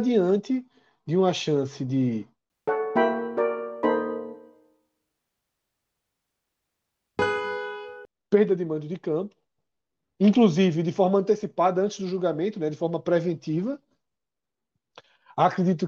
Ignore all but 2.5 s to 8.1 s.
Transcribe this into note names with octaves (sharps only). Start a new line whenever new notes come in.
A4 C#5 F#5
A#3 E4 F#4 E5 G5 B5
F#4 A#4 D5
A#3 D#4 A4 C5 B5
G#4 B4 F#6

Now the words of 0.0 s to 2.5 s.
diante de uma chance de